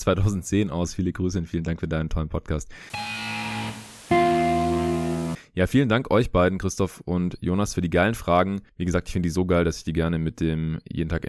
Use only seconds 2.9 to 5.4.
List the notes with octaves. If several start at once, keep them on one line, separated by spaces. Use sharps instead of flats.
A2 G#5
E3 B3 F4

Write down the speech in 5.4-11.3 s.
Ja, vielen Dank euch beiden, Christoph und Jonas, für die geilen Fragen. Wie gesagt, ich finde die so geil, dass ich die gerne mit dem jeden Tag